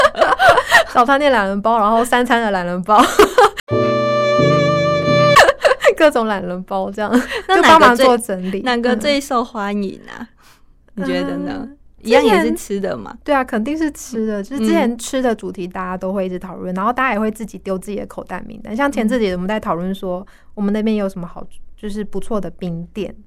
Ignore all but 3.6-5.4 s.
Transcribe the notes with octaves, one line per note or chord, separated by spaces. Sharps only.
B2 A3 E4 A4 D5
F#1 F#2 E3 A3
C3 E3 A3 D5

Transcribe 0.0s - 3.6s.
早餐店懒人包，然后三餐的懒人包，